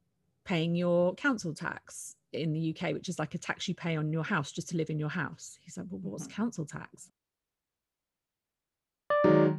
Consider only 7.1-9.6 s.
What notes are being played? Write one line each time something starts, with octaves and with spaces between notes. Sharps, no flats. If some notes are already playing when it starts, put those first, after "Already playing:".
D5
D#3 F#3 G#3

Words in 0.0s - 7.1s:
paying your council tax, in the UK, which is like a tax you pay on your house just to live in your house. He's like, well, what's Mhm. council tax?